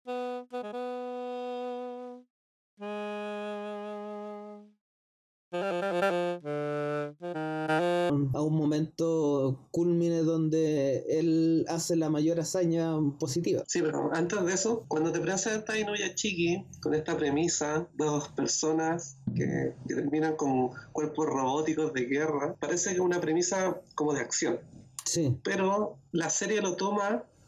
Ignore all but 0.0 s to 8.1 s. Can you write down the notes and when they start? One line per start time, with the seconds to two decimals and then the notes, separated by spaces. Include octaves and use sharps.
0.07 B3
0.53 B3
0.63 G#3
0.73 B3
2.80 G#3
5.53 F3
5.62 G3
5.71 F3
5.81 G3
5.91 F3
6.01 G3
6.10 F3
6.43 D3
7.22 F3
7.34 D#3
7.68 D#3
7.79 F3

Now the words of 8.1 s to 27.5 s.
a un momento culmine donde él hace la mayor hazaña positiva. Sí, pero antes de eso, cuando te presenta Inuyashiki con esta premisa, dos personas que, que terminan con cuerpos robóticos de guerra, parece que es una premisa como de acción. Sí, pero la serie lo toma